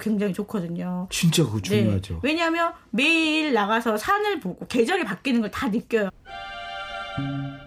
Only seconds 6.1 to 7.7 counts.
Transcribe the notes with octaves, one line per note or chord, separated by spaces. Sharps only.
D5 F5 G5
C#3 C#4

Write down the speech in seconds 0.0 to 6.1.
굉장히 좋거든요. 진짜 그거 중요하죠. 네. 왜냐하면 매일 나가서 산을 보고 계절이 바뀌는 걸다 느껴요